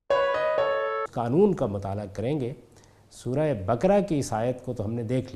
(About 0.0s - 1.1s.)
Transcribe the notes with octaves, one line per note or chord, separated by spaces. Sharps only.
B4 C#5
D#5
A4 C#5